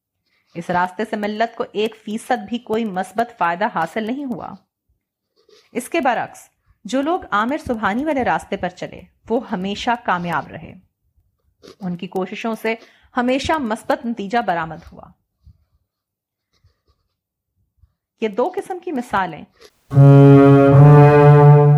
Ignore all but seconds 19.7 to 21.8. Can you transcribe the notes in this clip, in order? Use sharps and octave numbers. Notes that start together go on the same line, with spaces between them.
C#3
D3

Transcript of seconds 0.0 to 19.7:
اس راستے سے ملت کو ایک فیصد بھی کوئی مثبت فائدہ حاصل نہیں ہوا۔ اس کے برعکس، جو لوگ عامر سبحانی والے راستے پر چلے، وہ ہمیشہ کامیاب رہے۔ ان کی کوششوں سے ہمیشہ مثبت نتیجہ برآمد ہوا۔ یہ دو قسم کی مثالیں